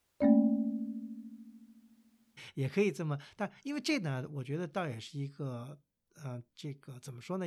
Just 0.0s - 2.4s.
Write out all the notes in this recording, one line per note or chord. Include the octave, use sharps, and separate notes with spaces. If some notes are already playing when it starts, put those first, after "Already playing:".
A3 A#3 C#4 D5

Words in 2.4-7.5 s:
也可以这么。但因为这呢，我觉得倒也是一个嗯，这个怎么说呢？